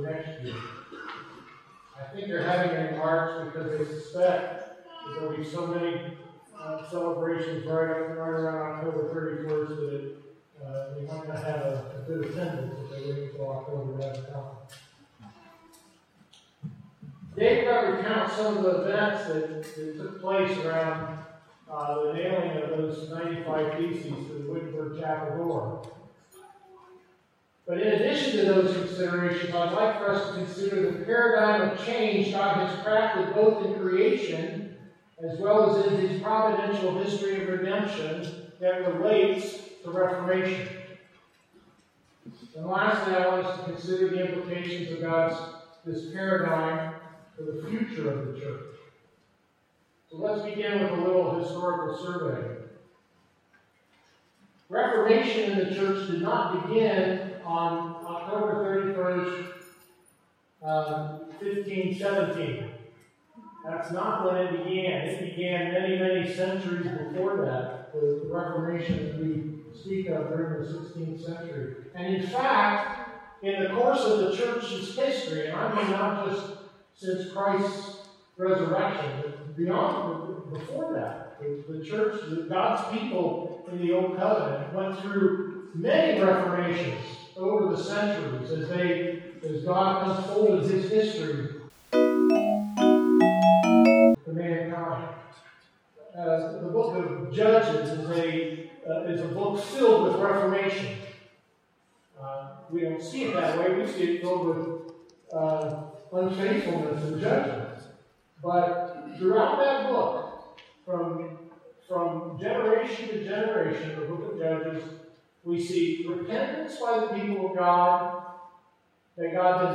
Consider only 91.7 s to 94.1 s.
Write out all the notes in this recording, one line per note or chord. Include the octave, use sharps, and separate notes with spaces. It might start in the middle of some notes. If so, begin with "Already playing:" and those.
B3 D#4 F#4 B4 D#5
E5
G#3 D#5 F#5
B3 D#4 F#4 D#5 F#5
F#3 E5 G#5
E5 G#5
A#3 E4 D#5 F#5
C#5 E5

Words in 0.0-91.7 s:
next year. I think they're having it in March because they suspect that there'll be so many uh, celebrations right, up, right around October 31st that uh, they might not have a, a good attendance if they wait until October to have a. Dave got to recount some of the events that, that took place around uh, the nailing of those 95 Theses to the Wittenberg Chapel door. But in addition to those considerations, I'd like for us to consider the paradigm of change God has crafted both in creation as well as in his providential history of redemption that relates to Reformation. And lastly, I want us to consider the implications of God's this paradigm for the future of the church. So let's begin with a little historical survey. Reformation in the church did not begin on October 31st, uh, 1517. That's not when it began. It began many, many centuries before that, the Reformation that we speak of during the 16th century. And in fact, in the course of the church's history, and I mean not just since Christ's resurrection, but beyond, before that, the church, God's people in the Old Covenant went through many reformations over the centuries as they, as God unfolded His history